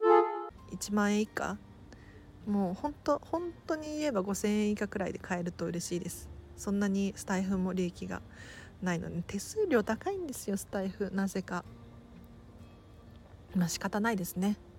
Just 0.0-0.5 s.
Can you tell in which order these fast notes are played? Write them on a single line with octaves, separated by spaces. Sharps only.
A4 F4 G#4